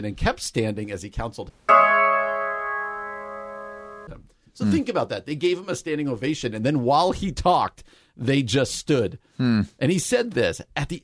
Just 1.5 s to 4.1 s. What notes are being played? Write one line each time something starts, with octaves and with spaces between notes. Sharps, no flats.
G#3 G#4 C#5 E5